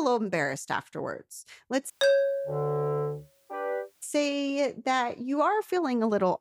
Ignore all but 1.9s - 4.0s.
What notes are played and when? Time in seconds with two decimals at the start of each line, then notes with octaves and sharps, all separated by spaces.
2.01 C#5 G6
2.46 D2 D3
3.50 D4 G4 B4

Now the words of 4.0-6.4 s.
say that you are feeling a little